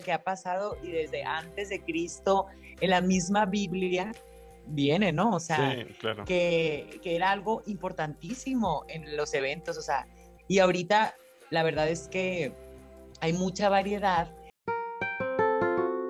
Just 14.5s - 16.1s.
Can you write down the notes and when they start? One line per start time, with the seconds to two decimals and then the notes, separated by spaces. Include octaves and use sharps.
14.68 A#4
15.01 G5
15.20 C4
15.39 A4
15.61 F4
15.77 F#4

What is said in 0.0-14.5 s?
que ha pasado y desde antes de Cristo, en la misma Biblia, viene, ¿no? O sea, que, que, era algo importantísimo en los eventos, o sea, y ahorita la verdad es que hay mucha variedad.